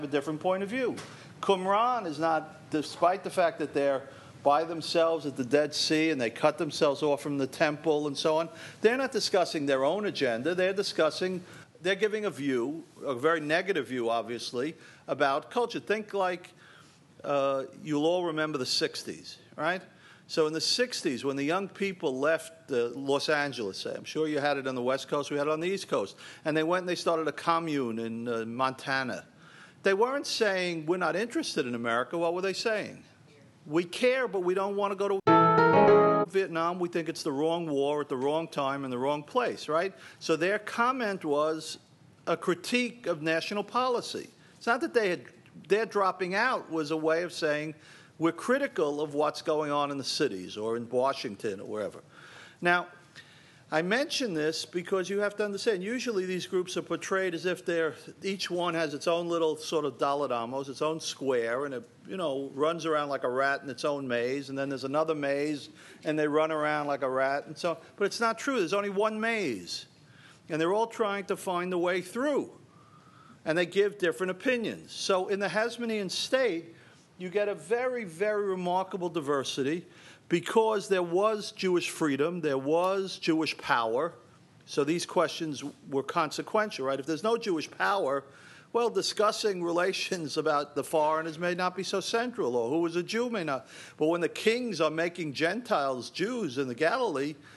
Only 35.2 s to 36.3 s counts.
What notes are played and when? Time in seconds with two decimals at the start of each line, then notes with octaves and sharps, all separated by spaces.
35.27 E3 A4
35.58 A#4
35.73 G#3 C#4
35.88 G#4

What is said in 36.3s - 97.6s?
Vietnam. We think it's the wrong war at the wrong time in the wrong place, right? So their comment was a critique of national policy. It's not that they had, their dropping out was a way of saying we're critical of what's going on in the cities or in Washington or wherever. Now, I mention this because you have to understand. Usually, these groups are portrayed as if they're each one has its own little sort of daled amos, its own square, and it you know runs around like a rat in its own maze. And then there's another maze, and they run around like a rat, and so. But it's not true. There's only one maze, and they're all trying to find the way through. And they give different opinions. So in the Hasmonean state, you get a very, very remarkable diversity because there was Jewish freedom, there was Jewish power. So these questions were consequential, right? If there's no Jewish power, well, discussing relations about the foreigners may not be so central, or who was a Jew may not. But when the kings are making Gentiles Jews in the Galilee,